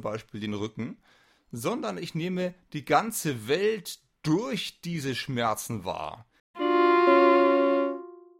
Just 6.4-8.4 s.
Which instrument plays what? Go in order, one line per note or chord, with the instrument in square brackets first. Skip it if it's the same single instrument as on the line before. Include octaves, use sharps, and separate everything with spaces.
[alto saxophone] D4 [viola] F4 F#4
[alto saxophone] C#4